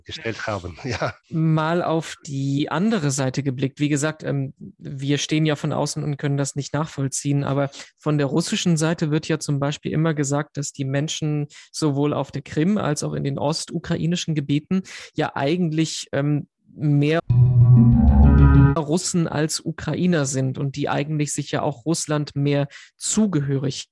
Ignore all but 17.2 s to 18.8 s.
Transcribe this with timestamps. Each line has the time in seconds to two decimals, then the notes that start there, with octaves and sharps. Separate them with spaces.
17.30 B2
17.46 B2
17.61 B2
17.77 A#3
17.92 C#2
18.07 C#2
18.23 C#3
18.38 C#3
18.54 C#3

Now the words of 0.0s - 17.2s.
gestellt haben. Ja. Mal auf die andere Seite geblickt. Wie gesagt, ähm, wir stehen ja von außen und können das nicht nachvollziehen. Aber von der russischen Seite wird ja zum Beispiel immer gesagt, dass die Menschen sowohl auf der Krim als auch in den ostukrainischen Gebieten ja eigentlich ähm, mehr